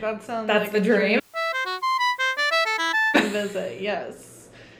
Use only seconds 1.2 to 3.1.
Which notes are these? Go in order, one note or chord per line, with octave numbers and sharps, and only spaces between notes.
E5
C5
F#4
C6
B5
C5
D5
E5
A4
E4
A5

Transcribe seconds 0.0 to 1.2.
That sounds That's like the a dream.